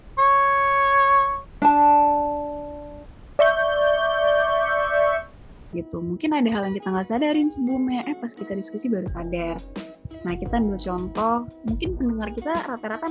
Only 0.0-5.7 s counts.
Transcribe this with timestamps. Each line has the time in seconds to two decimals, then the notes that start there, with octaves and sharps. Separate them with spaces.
0.19 C#5
1.62 D4 A5
3.39 D5 E5 C#6 G6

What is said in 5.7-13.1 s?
gitu. Mungkin ada hal yang kita nggak sadarin sebelumnya, eh pas kita diskusi baru sadar. Nah kita ambil contoh, mungkin pendengar kita rata-rata